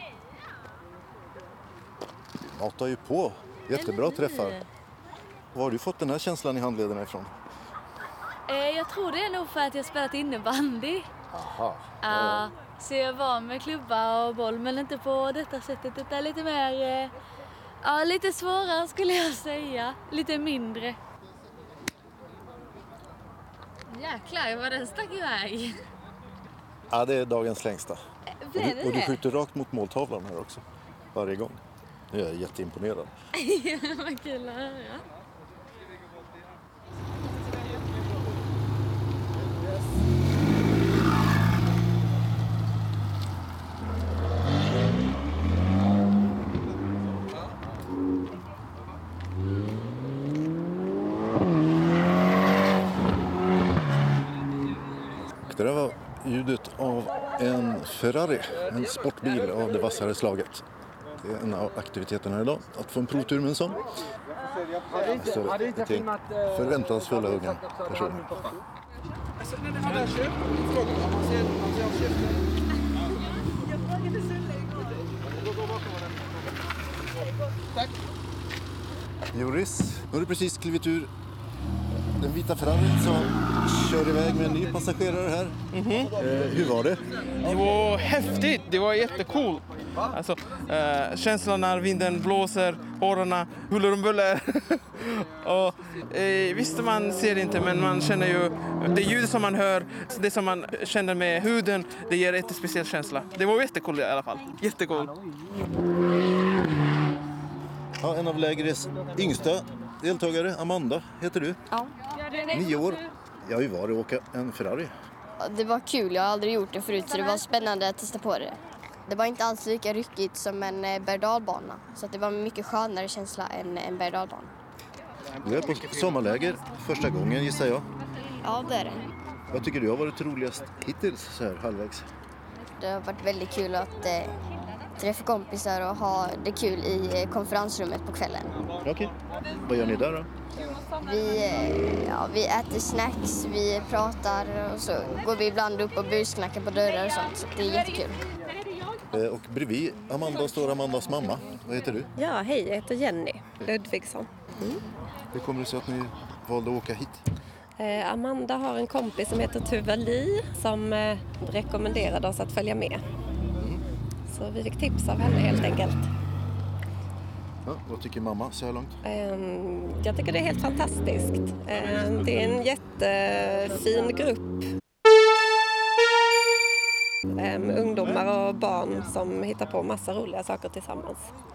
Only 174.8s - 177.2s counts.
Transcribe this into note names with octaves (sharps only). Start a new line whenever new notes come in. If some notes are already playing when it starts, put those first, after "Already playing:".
A4
A5
A#4
D7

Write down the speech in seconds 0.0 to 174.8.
Du matar ju på. Jättebra träffar. Var har du fått den här känslan i handlederna ifrån? Eh, jag tror det är nog för att jag spelat innebandy. Aha. Ja, så jag var med klubba och boll men inte på detta sättet utan lite mer, eh, ja lite svårare skulle jag säga. Lite mindre. Jäklar vad den stack iväg. Ja, det är dagens längsta. Och Blev du, det och du det? skjuter rakt mot måltavlan här också. Varje gång. Nu är jag jätteimponerad. vad kul att höra. Det där var ljudet av en Ferrari, en sportbil av det vassare slaget. Det är en av aktiviteterna idag, att få en provtur med en sån. Så ett gäng förväntansfulla unga personer. Joris, nu har du precis klivit ur den vita Ferrarin som kör iväg med en ny passagerare här. Eh, hur var det? Det var häftigt, det var jättecool. Alltså, eh, känslan när vinden blåser, hårarna huller om buller. och, eh, visst, man ser inte, men man känner ju det ljud som man hör, det som man känner med huden, det ger en speciell känsla. Det var jättecool i alla fall. Jättecool. Ja, en av lägrets yngsta deltagare, Amanda, heter du. Ja. Nio år. Ja, hur var det att åka en Ferrari? Det var kul, jag har aldrig gjort det förut så det var spännande att testa på det. Det var inte alls lika ryckigt som en eh, berg så det var en mycket skönare känsla än en berg Du är på sommarläger första gången gissar jag. Ja, det är det. Vad tycker du har varit roligast hittills så här halvvägs? Det har varit väldigt kul att eh, träffa kompisar och ha det kul i eh, konferensrummet på kvällen. Okej. Vad gör ni där då? Vi, eh, ja, vi äter snacks, vi pratar och så går vi ibland upp och busknackar på dörrar och sånt. Så det är jättekul. Eh, Och bredvid Amanda står Amandas mamma. Vad heter du? Ja, hej, jag heter Jenny Ludvigsson. Hur kommer det sig att ni valde att åka hit? Eh, Amanda har en kompis som heter Tuva Li som eh, rekommenderade oss att följa med. Så vi fick tips av henne helt enkelt. Ja, vad tycker mamma så här långt? Ehm, jag tycker det är helt fantastiskt. Ehm, det är en jättefin grupp